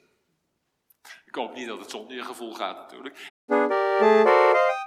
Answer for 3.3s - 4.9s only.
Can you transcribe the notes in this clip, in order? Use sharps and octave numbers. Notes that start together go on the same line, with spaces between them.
B3 D4 G#4
G4 A#4 D5
A3 G#4 A5
F#4 A4 A#4 C5 D5
C5 D#5 F5
G5 D#6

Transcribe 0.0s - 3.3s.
Ik hoop niet dat het zonder je gevoel gaat natuurlijk.